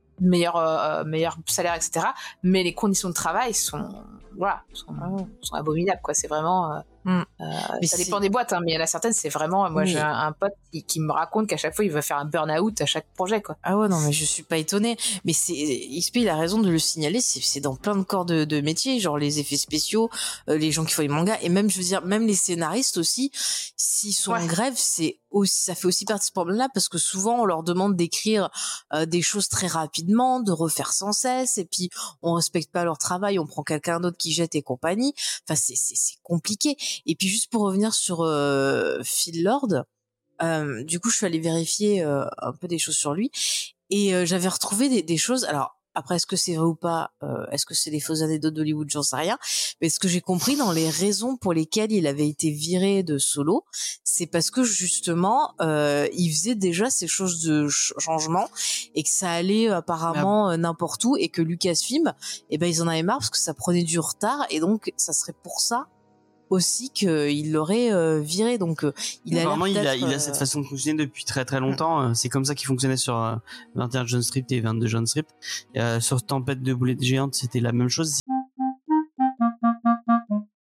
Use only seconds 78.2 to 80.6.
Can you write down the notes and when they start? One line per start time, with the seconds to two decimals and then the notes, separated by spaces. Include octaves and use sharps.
78.29 C4
78.59 C4
78.90 D#4
79.19 C4
79.40 A#3
79.63 A#3
79.85 A#3
80.08 A#3
80.30 G#3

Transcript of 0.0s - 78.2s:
meilleurs euh, meilleurs salaires etc mais les conditions de travail sont voilà sont, sont abominables quoi c'est vraiment Mm. euh, Mais ça dépend des boîtes hein, mais il y en a certaines c'est vraiment moi Oui. j'ai un, un pote qui, qui me raconte qu'à chaque fois il va faire un burn out à chaque projet quoi Ah ouais, non, mais je suis pas étonnée. Mais c'est, XP, il a raison de le signaler, c'est, dans plein de corps de, de métiers, genre les effets spéciaux, euh, les gens qui font les mangas, et même, je veux dire, même les scénaristes aussi, s'ils sont en grève, c'est aussi, ça fait aussi partie de ce problème-là, parce que souvent, on leur demande d'écrire euh, des choses très rapidement, de refaire sans cesse, et puis on respecte pas leur travail, on prend quelqu'un d'autre qui jette et compagnie. Enfin, c'est compliqué. Et puis, juste pour revenir sur euh, Phil Lord, euh, du coup, je suis allée vérifier euh, un peu des choses sur lui et euh, j'avais retrouvé des, des choses. Alors après, est-ce que c'est vrai ou pas euh, Est-ce que c'est des fausses anecdotes d'Hollywood J'en sais rien. Mais ce que j'ai compris dans les raisons pour lesquelles il avait été viré de Solo, c'est parce que justement, euh, il faisait déjà ces choses de ch- changement et que ça allait apparemment euh, n'importe où et que Lucasfilm, eh ben ils en avaient marre parce que ça prenait du retard et donc ça serait pour ça aussi qu'il l'aurait euh, viré. Donc euh, il a Apparemment, il a, il a euh, cette façon de fonctionner depuis très très longtemps. Euh, C'est comme ça qu'il fonctionnait sur euh, 21 John Strip et 22 John Strip. Euh, sur Tempête de boulettes géantes, c'était la même chose.